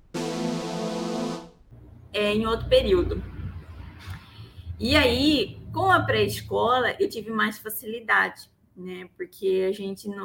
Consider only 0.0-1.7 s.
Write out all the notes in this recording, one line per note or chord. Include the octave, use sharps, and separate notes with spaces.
E3 F3 A3 B3